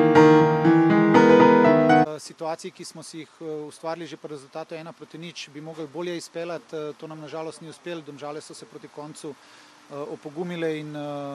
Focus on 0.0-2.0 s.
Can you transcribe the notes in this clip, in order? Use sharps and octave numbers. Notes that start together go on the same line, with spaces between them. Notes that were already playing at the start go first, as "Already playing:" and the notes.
Already playing: D#3 E3 A#3
D#3 A#4
D#3
E3
G#3
B3 A#4
B4
B3 A#4
D#3 E5
D#3 F#5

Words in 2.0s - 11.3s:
situacij, ki smo si jih ustvarili že po rezultatu ena proti nič, bi mogli bolje izpeljati. To nam nažalost ni uspelo. Domžale so se proti koncu uh, opogumile in uh,